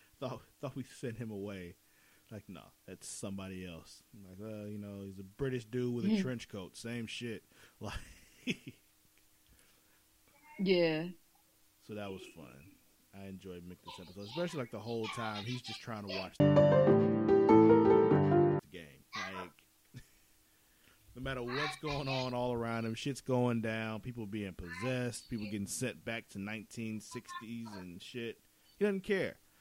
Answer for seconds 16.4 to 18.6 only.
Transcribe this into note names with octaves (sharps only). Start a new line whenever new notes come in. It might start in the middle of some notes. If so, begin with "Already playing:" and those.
Already playing: G2 D3 D5
D5
C5
A2 E3 G4
G4
A2 E3 A4
A#4
G4
A4
G2 D3 G4
F4